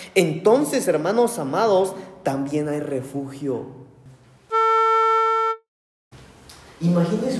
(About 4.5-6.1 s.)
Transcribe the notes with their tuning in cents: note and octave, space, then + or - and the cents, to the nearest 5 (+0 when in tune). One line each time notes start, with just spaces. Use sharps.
A4 +30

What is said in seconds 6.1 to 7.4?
Imagínese